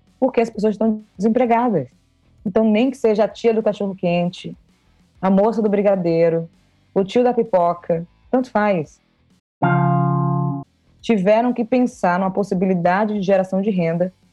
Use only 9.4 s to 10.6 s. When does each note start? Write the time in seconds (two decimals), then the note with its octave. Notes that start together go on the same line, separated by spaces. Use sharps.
9.62 C#3 F3 F5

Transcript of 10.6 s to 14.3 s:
Tiveram que pensar numa possibilidade de geração de renda.